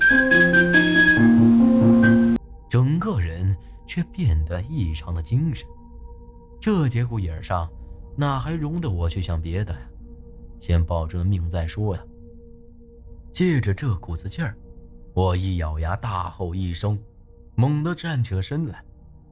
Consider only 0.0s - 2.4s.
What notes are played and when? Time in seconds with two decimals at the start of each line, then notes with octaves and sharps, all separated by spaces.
0.01 G6
0.09 C4 G#6
0.31 F3 G#6
0.53 F3 G6
0.74 D#4 G#6
0.96 D#4
1.17 A#2
1.38 A#2
1.60 C4
1.81 A#2
2.03 A#2 G6